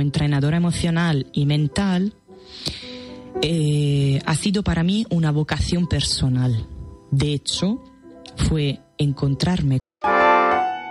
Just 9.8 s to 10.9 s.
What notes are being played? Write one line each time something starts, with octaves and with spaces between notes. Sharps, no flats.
G3 C4 F4 A4 D5 G#5
A5
F#5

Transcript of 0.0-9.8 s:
entrenadora emocional y mental, eh, ha sido para mí una vocación personal. De hecho, fue encontrarme